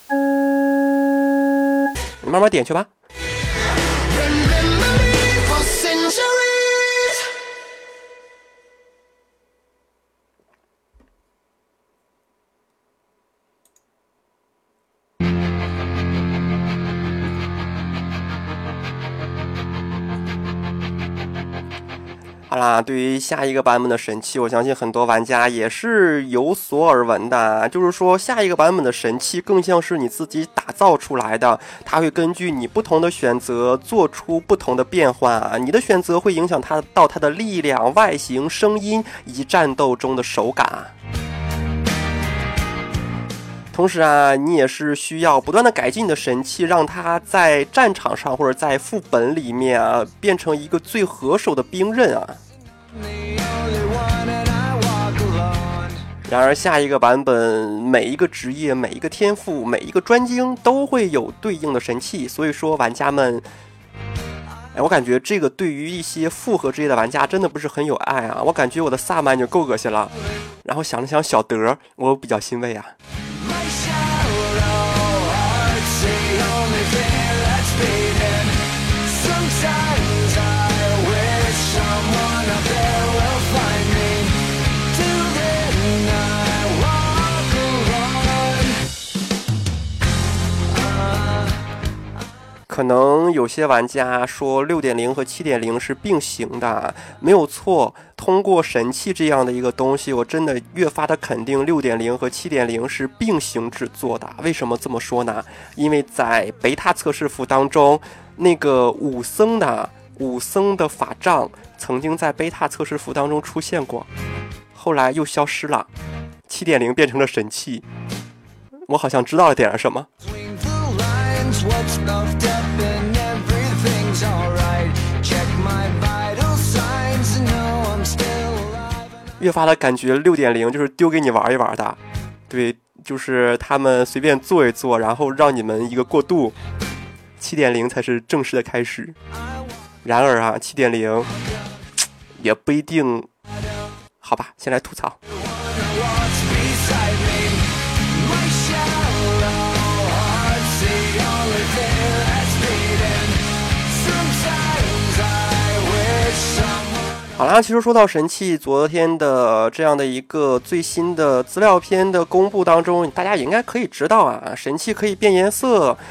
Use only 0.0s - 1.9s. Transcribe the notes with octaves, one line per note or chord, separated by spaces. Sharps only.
C#4 C#5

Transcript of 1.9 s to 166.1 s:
你慢慢点去吧。啦，对于下一个版本的神器，我相信很多玩家也是有所耳闻的。就是说，下一个版本的神器更像是你自己打造出来的，它会根据你不同的选择做出不同的变化。你的选择会影响它到它的力量、外形、声音以及战斗中的手感。同时啊，你也是需要不断的改进你的神器，让它在战场上或者在副本里面啊，变成一个最合手的兵刃啊。然而，下一个版本每一个职业、每一个天赋、每一个专精都会有对应的神器，所以说玩家们，哎，我感觉这个对于一些复合职业的玩家真的不是很有爱啊！我感觉我的萨满就够恶心了，然后想了想小德，我比较欣慰啊。My 可能有些玩家说六点零和七点零是并行的，没有错。通过神器这样的一个东西，我真的越发的肯定六点零和七点零是并行制作的。为什么这么说呢？因为在贝塔测试服当中，那个武僧的武僧的法杖曾经在贝塔测试服当中出现过，后来又消失了。七点零变成了神器，我好像知道了点什么。越发的感觉六点零就是丢给你玩一玩的，对，就是他们随便做一做，然后让你们一个过渡。七点零才是正式的开始。然而啊，七点零也不一定。好吧，先来吐槽。好啦，其实说到神器，昨天的这样的一个最新的资料片的公布当中，大家也应该可以知道啊，神器可以变颜色，